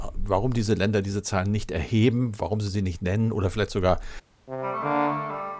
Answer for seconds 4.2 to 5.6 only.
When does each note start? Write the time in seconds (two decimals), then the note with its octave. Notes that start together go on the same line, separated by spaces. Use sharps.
4.48 C3
4.62 G3
4.73 A3
4.83 D3 A#3
5.07 A3
5.30 G3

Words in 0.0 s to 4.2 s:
warum diese Länder diese Zahlen nicht erheben, warum sie sie nicht nennen oder vielleicht sogar